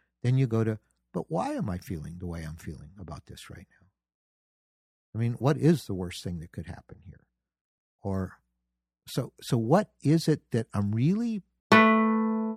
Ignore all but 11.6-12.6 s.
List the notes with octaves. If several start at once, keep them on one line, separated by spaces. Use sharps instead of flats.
A3 B4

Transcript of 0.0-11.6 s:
Then you go to, but why am I feeling the way I'm feeling about this right now? I mean, what is the worst thing that could happen here? Or so so what is it that I'm really